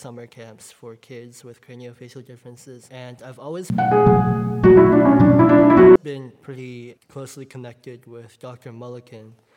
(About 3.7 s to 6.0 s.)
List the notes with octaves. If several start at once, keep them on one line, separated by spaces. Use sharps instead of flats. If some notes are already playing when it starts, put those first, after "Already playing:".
Already playing: B2 F#3 A3
F#5
G#4
B2 F#3 A3
B2 F#3 A3 F#4
E4
D4
C#4
B2 F#3 A3 D4
E4
D4
E4
F#3 B3 F#4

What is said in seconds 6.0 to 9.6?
been pretty closely connected with Dr. Mulliken